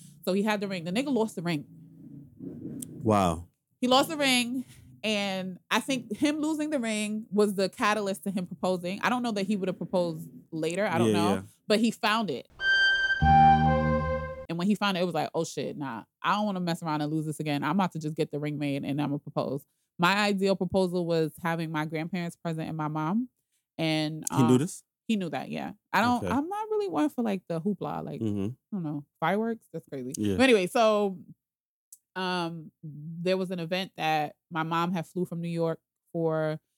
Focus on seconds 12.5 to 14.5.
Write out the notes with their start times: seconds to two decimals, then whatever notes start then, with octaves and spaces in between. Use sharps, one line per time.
12.62 G6
13.22 D#2 G5
13.68 C5